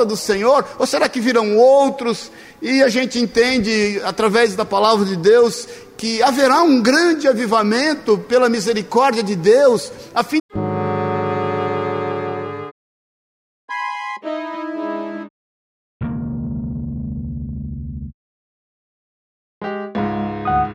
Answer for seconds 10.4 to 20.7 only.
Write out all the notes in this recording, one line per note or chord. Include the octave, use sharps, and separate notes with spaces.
G#2 D3 D#3 F#3 G#4
G#5 B5 C6
D#4 E4 D#5
G#3 D4 D#4
E1 C#2 D#3 A#3
G#3 G4
C#2 G#2 G#3
D2 F#5 D#6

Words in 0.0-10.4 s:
do Senhor? Ou será que virão outros? E a gente entende, através da palavra de Deus, que haverá um grande avivamento pela misericórdia de Deus, a fim